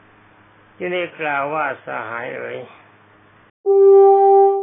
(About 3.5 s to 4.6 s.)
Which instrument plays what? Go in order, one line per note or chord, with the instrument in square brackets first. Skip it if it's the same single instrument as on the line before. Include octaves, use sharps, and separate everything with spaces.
[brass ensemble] G4